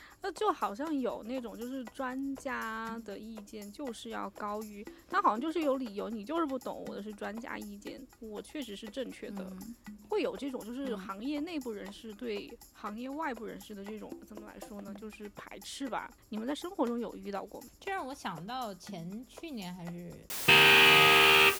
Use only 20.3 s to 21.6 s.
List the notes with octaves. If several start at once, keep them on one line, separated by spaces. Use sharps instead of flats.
G4 A#4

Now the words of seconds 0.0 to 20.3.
那就好像有那种就是专家的意见就是要高于他，好像就是有理由，你就是不懂，我的是专家意见，我确实是正确的，嗯会有这种就是嗯行业内部人士对行业外部人士的这种怎么来说呢？就是排斥吧。你们在生活中有遇到过吗？这让我想到前去年还是